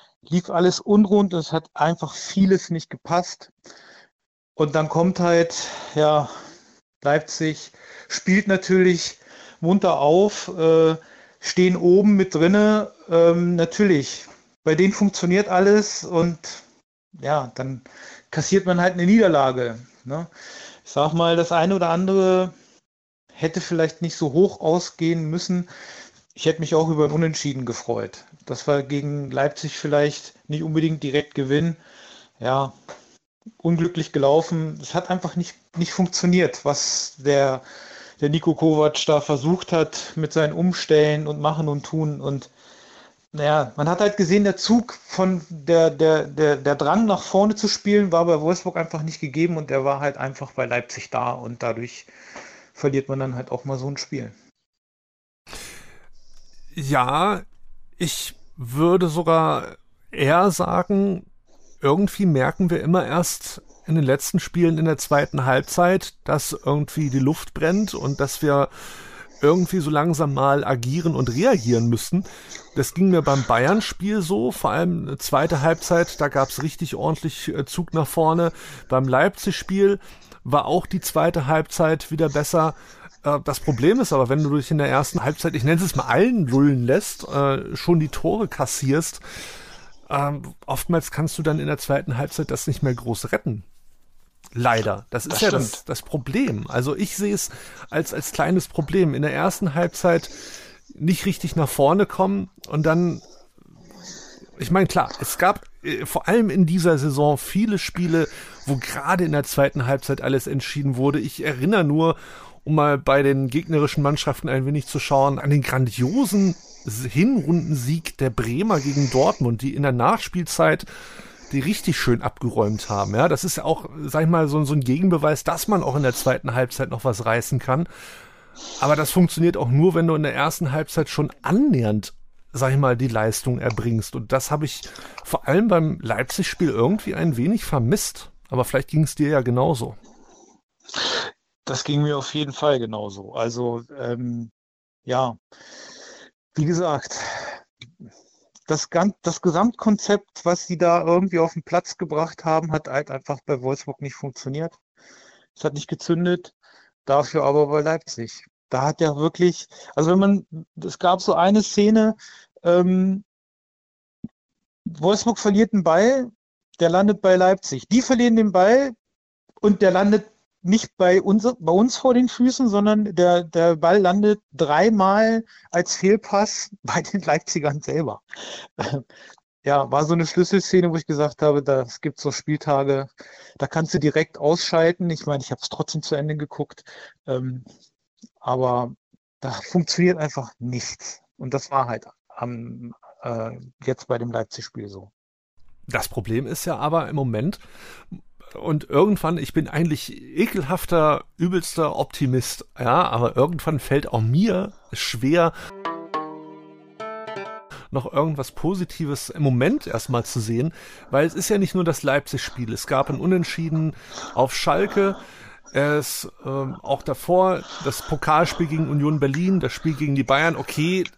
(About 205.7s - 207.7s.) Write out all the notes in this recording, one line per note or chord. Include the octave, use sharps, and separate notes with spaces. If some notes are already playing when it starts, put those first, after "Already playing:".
Already playing: G3
E3
D#3
A3
A3
G3
A3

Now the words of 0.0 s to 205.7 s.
lief alles unrund. Es hat einfach vieles nicht gepasst. Und dann kommt halt, ja, Leipzig spielt natürlich munter auf, äh, stehen oben mit drinne. Ähm, natürlich, bei denen funktioniert alles und ja, dann kassiert man halt eine Niederlage. Ne? Ich sag mal, das eine oder andere hätte vielleicht nicht so hoch ausgehen müssen. Ich hätte mich auch über ein Unentschieden gefreut. Das war gegen Leipzig vielleicht nicht unbedingt direkt gewinnen. Ja, unglücklich gelaufen. Es hat einfach nicht, nicht funktioniert, was der, der Nico Kovac da versucht hat mit seinen Umstellen und Machen und Tun. Und naja, man hat halt gesehen, der Zug von der, der, der, der Drang nach vorne zu spielen war bei Wolfsburg einfach nicht gegeben und der war halt einfach bei Leipzig da und dadurch verliert man dann halt auch mal so ein Spiel. Ja, ich würde sogar eher sagen, irgendwie merken wir immer erst in den letzten Spielen in der zweiten Halbzeit, dass irgendwie die Luft brennt und dass wir irgendwie so langsam mal agieren und reagieren müssen. Das ging mir beim Bayern-Spiel so, vor allem zweite Halbzeit, da gab's richtig ordentlich äh, Zug nach vorne. Beim Leipzig-Spiel war auch die zweite Halbzeit wieder besser. Äh, das Problem ist aber, wenn du dich in der ersten Halbzeit, ich nenne es mal allen lullen lässt, äh, schon die Tore kassierst, ähm, oftmals kannst du dann in der zweiten Halbzeit das nicht mehr groß retten. Leider. Das ist das ja das, das Problem. Also ich sehe es als, als kleines Problem. In der ersten Halbzeit nicht richtig nach vorne kommen und dann, ich meine, klar, es gab äh, vor allem in dieser Saison viele Spiele, wo gerade in der zweiten Halbzeit alles entschieden wurde. Ich erinnere nur, um mal bei den gegnerischen Mannschaften ein wenig zu schauen, an den grandiosen Hinrundensieg der Bremer gegen Dortmund, die in der Nachspielzeit die richtig schön abgeräumt haben. Ja, das ist auch, sag ich mal, so, so ein Gegenbeweis, dass man auch in der zweiten Halbzeit noch was reißen kann. Aber das funktioniert auch nur, wenn du in der ersten Halbzeit schon annähernd, sag ich mal, die Leistung erbringst. Und das habe ich vor allem beim Leipzig-Spiel irgendwie ein wenig vermisst. Aber vielleicht ging es dir ja genauso. Das ging mir auf jeden Fall genauso. Also ähm, ja, wie gesagt, das, das Gesamtkonzept, was sie da irgendwie auf den Platz gebracht haben, hat halt einfach bei Wolfsburg nicht funktioniert. Es hat nicht gezündet, dafür aber bei Leipzig. Da hat er wirklich, also wenn man, es gab so eine Szene, ähm, Wolfsburg verliert einen Ball, der landet bei Leipzig. Die verlieren den Ball und der landet nicht bei uns, bei uns vor den Füßen, sondern der, der Ball landet dreimal als Fehlpass bei den Leipzigern selber. Ja, war so eine Schlüsselszene, wo ich gesagt habe, das gibt so Spieltage, da kannst du direkt ausschalten. Ich meine, ich habe es trotzdem zu Ende geguckt, ähm, aber da funktioniert einfach nichts. Und das war halt am, äh, jetzt bei dem Leipzig-Spiel so. Das Problem ist ja aber im Moment, und irgendwann, ich bin eigentlich ekelhafter, übelster Optimist, ja, aber irgendwann fällt auch mir schwer,